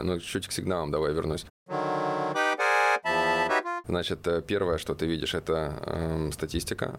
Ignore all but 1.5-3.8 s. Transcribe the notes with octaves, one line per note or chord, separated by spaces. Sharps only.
D3 D#3 F#3
D#4 G4 B4 G5 B5 D6
G#4 A#4 C5 D5 F#5 G#5
E2 F3 E5 A5 B5
D#4 F#4 G4 B4 C#5 E5
F4